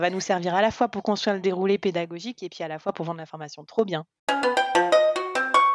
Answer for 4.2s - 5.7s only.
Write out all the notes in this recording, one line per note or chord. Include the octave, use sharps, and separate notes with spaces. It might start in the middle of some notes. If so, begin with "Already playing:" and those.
C#4
B3
G5
F3
D#5
F#4
C4
C#6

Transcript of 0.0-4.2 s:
va nous servir à la fois pour construire le déroulé pédagogique et puis à la fois pour vendre l'information. Trop bien.